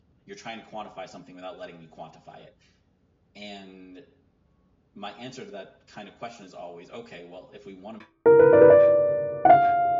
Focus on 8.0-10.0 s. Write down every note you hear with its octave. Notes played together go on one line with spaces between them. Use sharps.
A#4
B4
D5
B4
D5
F#5
F5